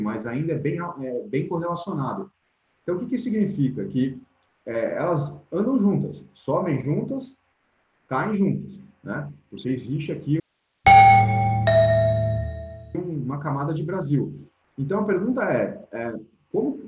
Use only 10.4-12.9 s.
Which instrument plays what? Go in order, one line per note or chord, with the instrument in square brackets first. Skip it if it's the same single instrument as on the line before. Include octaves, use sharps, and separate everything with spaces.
[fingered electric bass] D#2 A2 G3 [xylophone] G5
[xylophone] E5